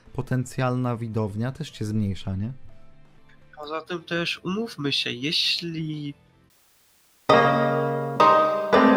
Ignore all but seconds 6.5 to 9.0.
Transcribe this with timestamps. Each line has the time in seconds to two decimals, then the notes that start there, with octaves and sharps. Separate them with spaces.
7.29 C#3 G3 A#3 G4 D#5
8.20 G3 G#3 D#4
8.73 G#3 A3 C4 B4 D5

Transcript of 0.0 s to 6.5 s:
potencjalna widownia też cię zmniejsza, nie? Poza tym też umówmy się, jeśli